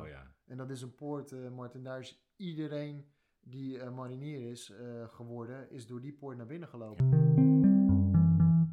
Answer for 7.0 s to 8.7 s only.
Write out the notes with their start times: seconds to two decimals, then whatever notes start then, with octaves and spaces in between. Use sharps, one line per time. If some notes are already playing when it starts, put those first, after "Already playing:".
Already playing: C3
7.12 D#3
7.38 C4
7.64 G3
7.89 F#2
8.14 E3
8.40 E3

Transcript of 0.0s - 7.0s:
Oh ja. En dat is een poort, eh Martin, daar is iedereen die marinier is geworden, is door die poort naar binnen gelopen.